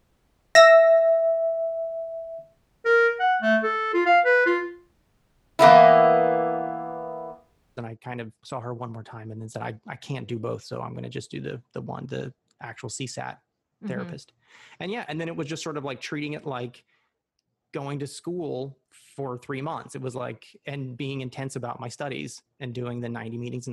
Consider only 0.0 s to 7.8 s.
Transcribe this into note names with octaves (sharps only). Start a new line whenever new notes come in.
E5 E6 A#6
A#4
F#5
A3
A4
F4
F5
B4
F4
E3 A#3 B3 E4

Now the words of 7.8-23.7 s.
And I kind of saw her one more time and then said, I, I can't do both. So I'm going to just do the, the one, the actual CSAT mm-hmm. therapist. And yeah. And then it was just sort of like treating it like, going to school for three months. It was like, and being intense about my studies and doing the 90 meetings in